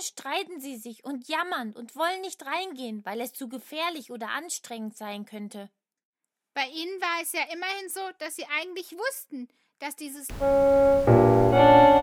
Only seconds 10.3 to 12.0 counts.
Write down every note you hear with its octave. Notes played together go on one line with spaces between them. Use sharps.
C#4
G2 A#2
C#4 D4 F#5